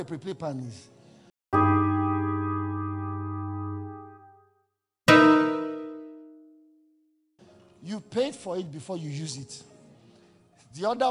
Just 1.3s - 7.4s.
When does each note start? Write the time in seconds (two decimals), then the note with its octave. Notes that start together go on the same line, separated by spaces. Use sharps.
1.53 G2 D#4 G4 G#4 B5
5.08 D#4 A#4 B4 E5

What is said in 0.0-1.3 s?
a prepaid plan is?